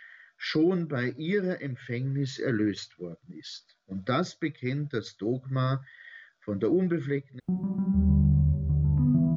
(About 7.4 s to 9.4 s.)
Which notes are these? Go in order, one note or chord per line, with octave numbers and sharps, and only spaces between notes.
F#3
G3
G3
D#2
D3
D#2
D#2
D#2
D3
G2
B3
E3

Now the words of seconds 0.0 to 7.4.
schon bei ihrer Empfängnis erlöst worden ist. Und das bekennt das Dogma von der unbefleckten